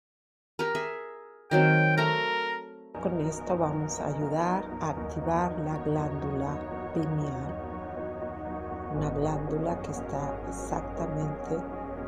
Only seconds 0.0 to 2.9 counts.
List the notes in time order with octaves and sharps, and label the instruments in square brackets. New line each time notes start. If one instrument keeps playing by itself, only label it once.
[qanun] G4 A#4
G#4 E5
[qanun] D#3 F#3 C4 [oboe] G5
[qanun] A3 A#5 [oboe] A#4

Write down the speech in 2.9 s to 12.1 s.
con esto vamos a ayudar a activar la glándula pineal, una glándula que está exactamente